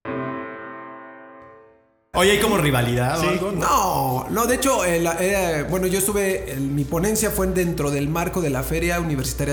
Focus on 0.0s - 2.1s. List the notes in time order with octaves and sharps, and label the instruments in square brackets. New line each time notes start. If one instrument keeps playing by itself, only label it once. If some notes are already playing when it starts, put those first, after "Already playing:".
[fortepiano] A2 C3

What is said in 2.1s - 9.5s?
Oye, hay como rivalidad ¿Sí? o algo. No, no, de hecho, eh, bueno, yo estuve. mi ponencia fue dentro del marco de la Feria Universitaria